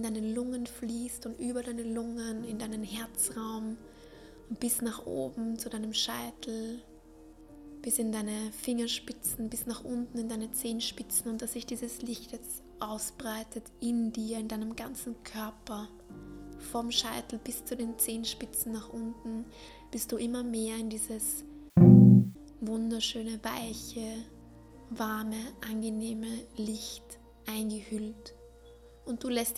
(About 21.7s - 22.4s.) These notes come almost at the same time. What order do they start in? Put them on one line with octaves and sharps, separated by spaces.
F3 B2 G3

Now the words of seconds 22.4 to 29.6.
wunderschöne, weiche, warme, angenehme Licht eingehüllt. Und du lässt